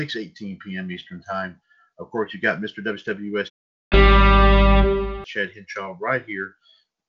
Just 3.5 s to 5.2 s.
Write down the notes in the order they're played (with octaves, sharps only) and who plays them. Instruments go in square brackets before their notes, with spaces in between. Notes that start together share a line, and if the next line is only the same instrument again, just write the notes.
[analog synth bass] G#1 [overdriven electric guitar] G3